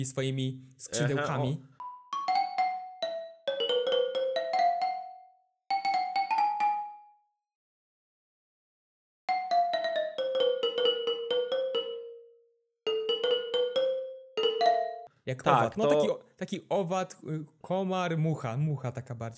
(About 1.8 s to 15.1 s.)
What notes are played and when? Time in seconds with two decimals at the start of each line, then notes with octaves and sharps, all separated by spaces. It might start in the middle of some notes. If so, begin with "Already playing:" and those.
Already playing: B5
2.13 C#6
2.28 F#5
2.35 G5
2.58 F#5
3.02 E5
3.48 C#5
3.60 A#4
3.69 B4
3.87 C5
3.92 B4
4.15 C5
4.36 E5
4.53 F#5
4.59 F5
4.82 F#5
5.70 G5
5.85 G5
5.94 F#5
6.16 G5
6.31 A5
6.38 G#5
6.60 G#5
9.29 F#5
9.51 F5
9.73 E5
9.84 E5
9.96 D#5
10.18 C5
10.35 C5
10.40 B4
10.63 A#4
10.78 B4
10.85 A#4
11.07 A#4
11.31 B4
11.52 C5
11.75 A#4
12.87 A4
13.09 A#4
13.24 B4
13.31 A#4
13.54 B4
13.76 C5
14.37 A4
14.43 A#4
14.61 F5
14.66 E5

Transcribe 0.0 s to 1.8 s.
swoimi skrzydełkami.